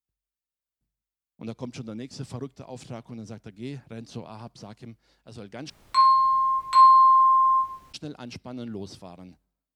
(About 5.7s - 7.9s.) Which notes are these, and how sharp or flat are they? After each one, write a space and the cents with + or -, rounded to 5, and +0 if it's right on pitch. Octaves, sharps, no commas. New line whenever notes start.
C6 +25
C6 +15